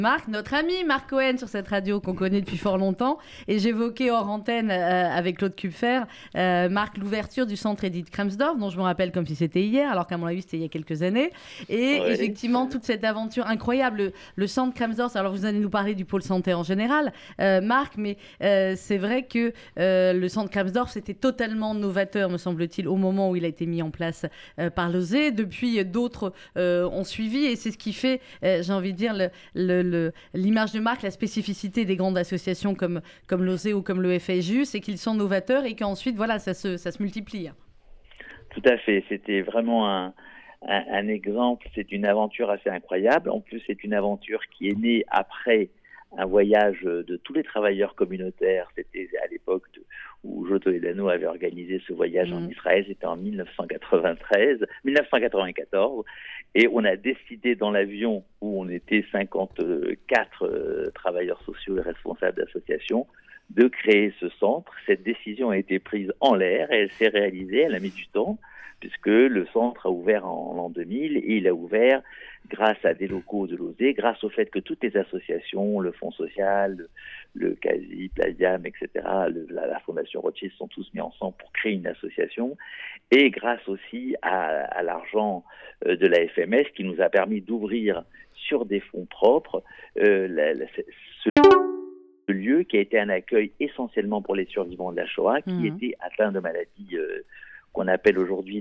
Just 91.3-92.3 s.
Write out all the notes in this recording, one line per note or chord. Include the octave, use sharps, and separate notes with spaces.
D4
G4
F#4